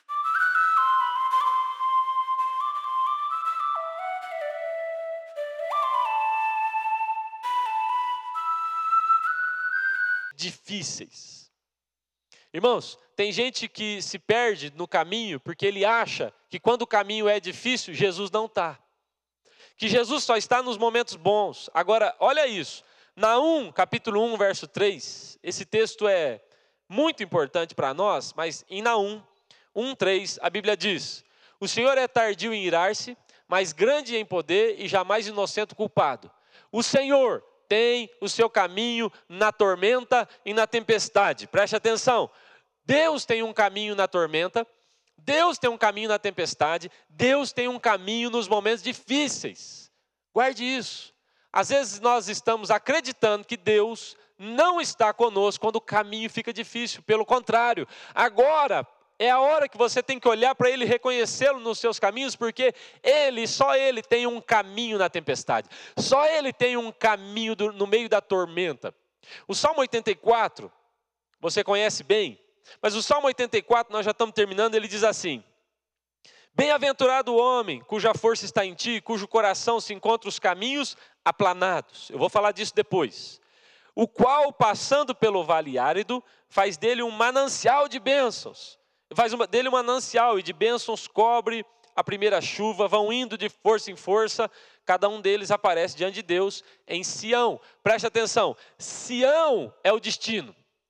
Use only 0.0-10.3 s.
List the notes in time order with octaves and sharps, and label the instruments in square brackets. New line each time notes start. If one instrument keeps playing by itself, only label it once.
[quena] D6
E6
G6
F#6
E6
C6
B5
C6
C6
D6
C6
C6
D6
D6
C6
D6
E6
E6
D6
E5
F#5
F#5
E5
D5
E5
D5
E5
D6
C6
B5
A5
B5
A5
B5
E6
E6
F#6
G6
F#6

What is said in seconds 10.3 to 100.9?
difíceis. Irmãos, tem gente que se perde no caminho porque ele acha que quando o caminho é difícil, Jesus não está. Que Jesus só está nos momentos bons. Agora, olha isso. Naum, capítulo 1, verso 3, esse texto é muito importante para nós, mas em Naum 1:3 a Bíblia diz: O Senhor é tardio em irar-se, mas grande em poder e jamais inocente culpado. O Senhor tem o seu caminho na tormenta e na tempestade. Preste atenção. Deus tem um caminho na tormenta, Deus tem um caminho na tempestade, Deus tem um caminho nos momentos difíceis. Guarde isso. Às vezes nós estamos acreditando que Deus não está conosco quando o caminho fica difícil. Pelo contrário, agora é a hora que você tem que olhar para Ele e reconhecê-lo nos seus caminhos, porque Ele, só Ele tem um caminho na tempestade, só Ele tem um caminho do, no meio da tormenta. O Salmo 84, você conhece bem, mas o Salmo 84, nós já estamos terminando, ele diz assim: Bem-aventurado o homem cuja força está em ti, cujo coração se encontra os caminhos aplanados. Eu vou falar disso depois o qual, passando pelo vale árido, faz dele um manancial de bênçãos. Faz uma, dele um manancial e de bênçãos cobre a primeira chuva, vão indo de força em força, cada um deles aparece diante de Deus em Sião. Preste atenção: Sião é o destino,